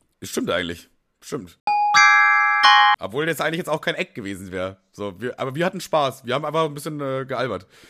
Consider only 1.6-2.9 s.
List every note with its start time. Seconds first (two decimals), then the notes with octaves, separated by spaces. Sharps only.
1.67 G#5
1.94 D6 E6 G6 G#6 C7 D7
2.63 G#5 C6 C#6 F#6 A#6 G7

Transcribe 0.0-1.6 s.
Stimmt eigentlich. Stimmt.